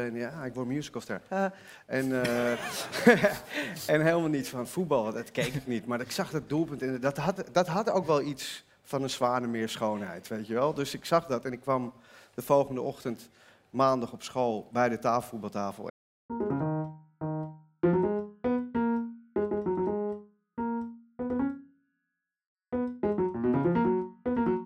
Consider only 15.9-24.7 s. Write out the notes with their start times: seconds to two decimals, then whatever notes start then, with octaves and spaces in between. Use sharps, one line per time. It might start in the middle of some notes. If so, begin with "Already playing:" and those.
16.30 A#3
16.40 G#3
16.50 C#3
16.60 D#3
17.21 D#3
17.83 F3
17.93 F#3
18.03 G#3
18.44 B3
18.75 A#3
19.36 G#3
19.51 G#3
19.66 F#3
19.77 F#3
19.87 G#3
20.58 A#3
21.19 B3
21.30 B3
21.39 C#4
22.72 B3
23.03 G#3
23.18 F#3
23.34 A#2
23.44 B2
23.54 C#3
23.65 F3
23.75 A#3
23.85 F#3
24.26 B3
24.36 A#3
24.46 F#3